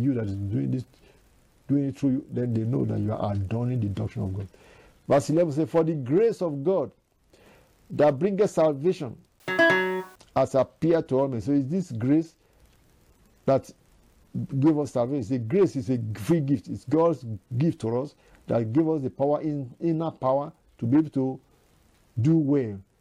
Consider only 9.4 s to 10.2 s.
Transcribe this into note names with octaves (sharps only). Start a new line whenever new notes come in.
F#3
E4
F#3